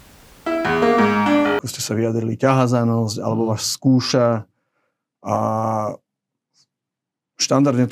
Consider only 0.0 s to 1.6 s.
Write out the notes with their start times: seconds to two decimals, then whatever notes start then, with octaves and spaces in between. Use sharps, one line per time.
0.46 E4
0.65 E2
0.82 A#3
0.98 G#2
1.26 D4
1.45 G#1